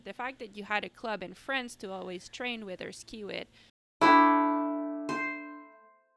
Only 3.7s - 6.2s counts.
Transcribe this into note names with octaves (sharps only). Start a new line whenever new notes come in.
A3 D4 E4 G4
C5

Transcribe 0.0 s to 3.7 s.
The fact that you had a club and friends to always train with or ski with